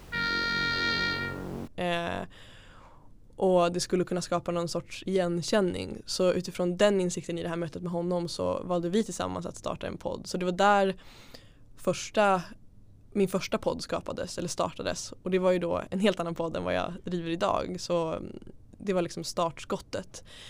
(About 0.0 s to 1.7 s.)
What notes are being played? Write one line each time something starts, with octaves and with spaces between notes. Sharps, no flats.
F#1 A#4